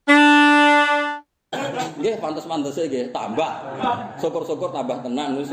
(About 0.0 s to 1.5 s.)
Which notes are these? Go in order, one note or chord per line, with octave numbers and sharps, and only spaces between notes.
D4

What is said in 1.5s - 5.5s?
Nggih pantes-pantese nggih tambah. Syukur-syukur tambah tenan wis.